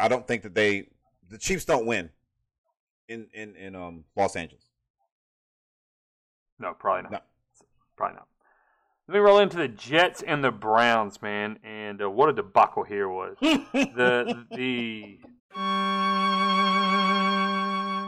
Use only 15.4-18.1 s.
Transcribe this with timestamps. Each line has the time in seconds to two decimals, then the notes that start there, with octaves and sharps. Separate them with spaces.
15.56 G3 C#6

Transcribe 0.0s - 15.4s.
I don't think that they, the Chiefs don't win in, in, in um, Los Angeles. no, probably not. No. Probably not. Let me roll into the Jets and the Browns, man. And uh, what a debacle here was. the the